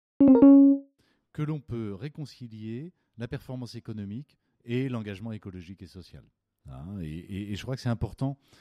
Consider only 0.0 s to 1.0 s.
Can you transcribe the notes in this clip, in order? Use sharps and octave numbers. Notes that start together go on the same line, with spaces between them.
C#4
C4
A#4
C#4